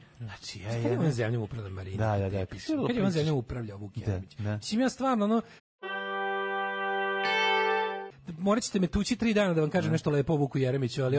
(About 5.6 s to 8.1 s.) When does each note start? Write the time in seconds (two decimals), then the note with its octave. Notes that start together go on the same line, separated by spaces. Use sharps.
5.82 G3 G4 B4
7.25 A4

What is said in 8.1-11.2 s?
morat ćete me tući tri dana da vam kažem nešto lepo o Vuku Jeremiću, ali